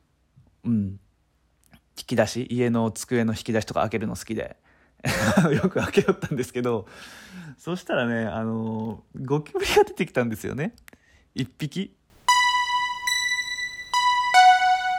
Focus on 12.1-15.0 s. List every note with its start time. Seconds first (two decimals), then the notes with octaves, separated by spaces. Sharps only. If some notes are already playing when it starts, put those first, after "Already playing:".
12.28 B5
13.07 B6
13.94 B5
14.34 F#5